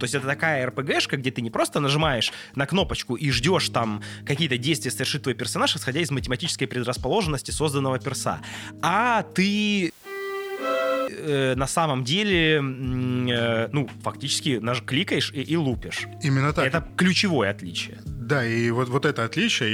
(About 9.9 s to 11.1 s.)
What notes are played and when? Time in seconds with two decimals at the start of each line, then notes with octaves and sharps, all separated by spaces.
10.04 G4
10.59 C#4 C5 E5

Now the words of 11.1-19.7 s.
э, на самом деле, э, ну, фактически наж кликаешь и, и лупишь. Именно так. Это ключевое отличие. Да, и вот, вот это отличие,